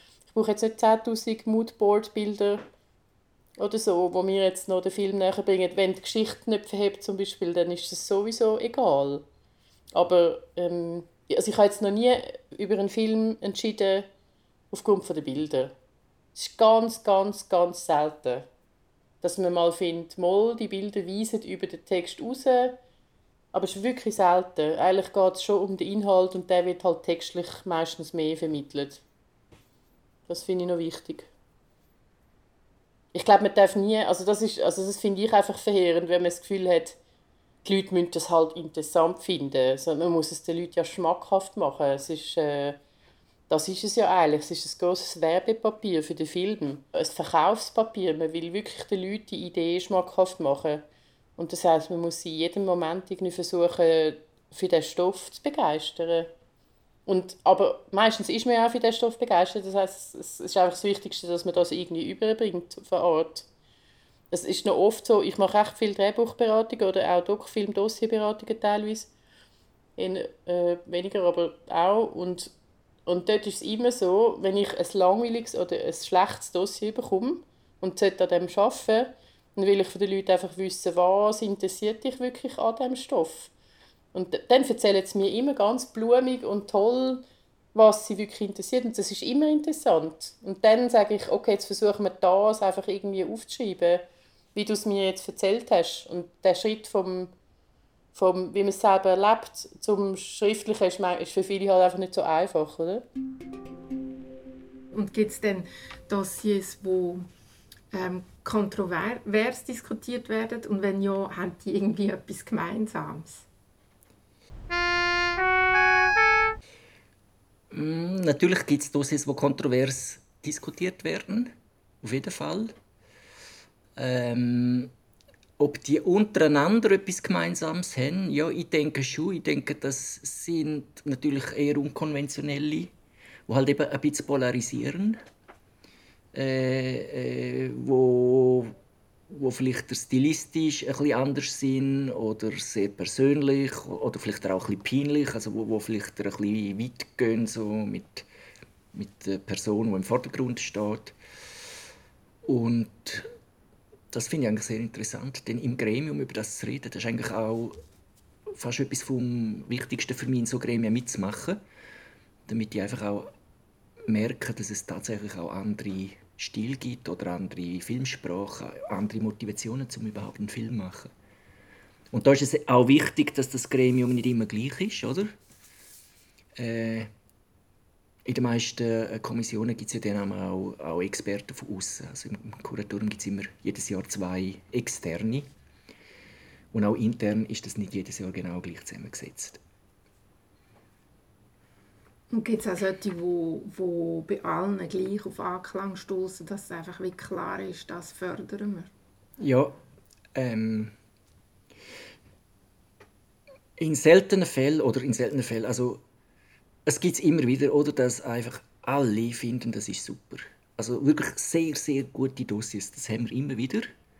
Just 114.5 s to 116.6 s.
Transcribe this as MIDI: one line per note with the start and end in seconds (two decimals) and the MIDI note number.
114.71 115.38 65
115.38 116.08 66
115.75 116.49 80
116.16 116.51 69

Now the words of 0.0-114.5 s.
ich brauche jetzt nicht 10'000 Moodboard-Bilder oder so, wo mir jetzt noch den Film näher bringen. Wenn die Geschichte nicht verhebt zum Beispiel, dann ist es sowieso egal. Aber ähm, also ich habe jetzt noch nie über einen Film entschieden aufgrund der Bilder. Es ist ganz, ganz, ganz selten, dass man mal findet, mal die Bilder weisen über den Text raus, aber es ist wirklich selten. Eigentlich geht es schon um den Inhalt und der wird halt textlich meistens mehr vermittelt. Das finde ich noch wichtig ich glaube, man darf nie, also das also das finde ich einfach verheerend, wenn man das Gefühl hat, die Leute müssen das halt interessant finden. Also man muss es den Leuten ja schmackhaft machen. Es ist, äh, das ist es ja eigentlich. Es ist ein großes Werbepapier für den Film. Ein Verkaufspapier. Man will wirklich den Leuten die Idee schmackhaft machen. Und das heißt, man muss in jedem Moment irgendwie versuchen, für den Stoff zu begeistern. Und, aber meistens ist man ja auch für diesen Stoff begeistert. Das heißt, es ist einfach das Wichtigste, dass man das irgendwie überbringt von Art. Es ist noch oft so, ich mache echt viel Drehbuchberatung oder auch Doc-Film-Dossierberatungen teilweise. In, äh, weniger, aber auch. Und, und dort ist es immer so, wenn ich ein langweiliges oder ein schlechtes Dossier bekomme und sollte an dem arbeiten, dann will ich von den Leuten einfach wissen, was interessiert dich wirklich an diesem Stoff und dann erzählen sie mir immer ganz blumig und toll, was sie wirklich interessiert. Und das ist immer interessant. Und dann sage ich, okay, jetzt versuchen wir das einfach irgendwie aufzuschreiben, wie du es mir jetzt erzählt hast. Und der Schritt vom, vom wie man es selber erlebt, zum Schriftlichen ist, ist für viele halt einfach nicht so einfach, oder? Und gibt es dann Dossiers, wo ähm, kontrovers diskutiert werden? Und wenn ja, haben die irgendwie etwas Gemeinsames?